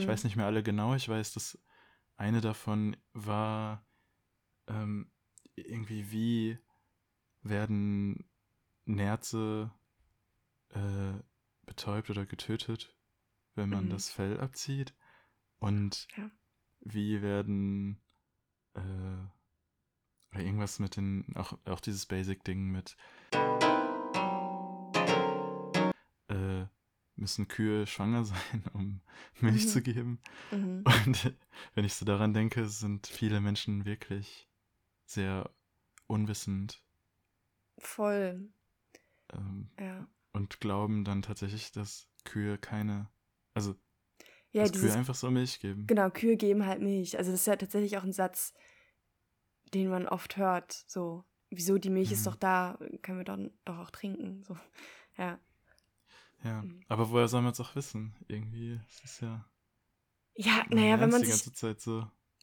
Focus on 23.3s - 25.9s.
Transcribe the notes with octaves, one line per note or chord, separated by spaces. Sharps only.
B2 D3 G3 B3
B3 C4 D#4 E4 A#4 B4
F#3 G3
C#3 F3 F#3 G#3 D5 D#5
D3 F#3 C4 A#4
F#3 C#4 D#4 A#4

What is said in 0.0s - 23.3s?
Ich weiß nicht mehr alle genau. Ich weiß, dass eine davon war ähm, irgendwie, wie werden Nerze äh, betäubt oder getötet wenn man mhm. das Fell abzieht? Und ja. wie werden äh, oder irgendwas mit den, auch, auch dieses Basic-Ding mit